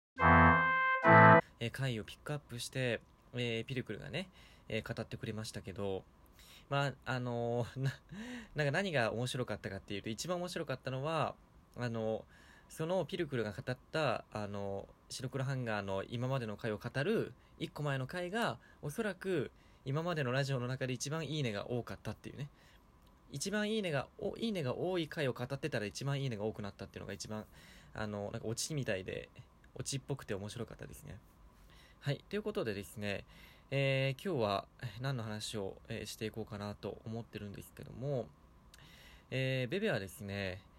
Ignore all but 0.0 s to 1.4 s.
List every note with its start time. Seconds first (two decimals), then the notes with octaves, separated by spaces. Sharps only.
0.19 F2 E3 B3 C5
1.03 A2 E3 A3 C4 B4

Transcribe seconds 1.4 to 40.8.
えー回をピックアップして、えーピルクルがね、えー語ってくれましたけど、まあ、あのーな、なんか何が面白かったかっていうと、一番面白かったのは、あのそのピルクルが語った、あの白黒ハンガーの今までの回を語る、一個前の回が、おそらく、今までのラジオの中で一番いいねが多かったっていうね。一番いいねが、おいいねが多い回を語ってたら一番いいねが多くなったっていうのが一番、あの、なんかオチみたいで、オチっぽくて面白かったですね。はい。ということでですね、えー今日は何の話を、えーしていこうかなと思ってるんですけども、えーベベはですね、